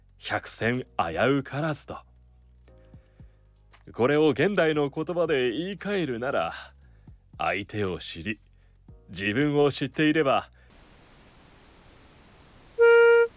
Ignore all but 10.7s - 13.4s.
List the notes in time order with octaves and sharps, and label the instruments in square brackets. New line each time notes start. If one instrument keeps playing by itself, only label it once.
[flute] A#4